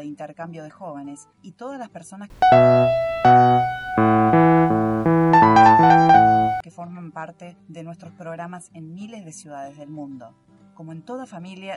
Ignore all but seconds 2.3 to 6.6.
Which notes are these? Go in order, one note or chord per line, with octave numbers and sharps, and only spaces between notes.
F#5
B2 E5
B2 F#5
A2
E3
A2
E3
A5
A2 B5
G5
A5
E3 F#5
G5
G5
A2 F#5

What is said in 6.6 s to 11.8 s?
que forman parte de nuestros programas en miles de ciudades del mundo. Como en toda familia,